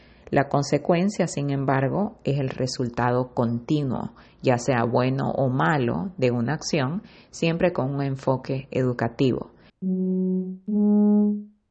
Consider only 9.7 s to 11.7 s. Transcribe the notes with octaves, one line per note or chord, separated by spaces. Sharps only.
F#3
G#3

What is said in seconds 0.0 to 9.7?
La consecuencia, sin embargo, es el resultado continuo, ya sea bueno o malo, de una acción, siempre con un enfoque educativo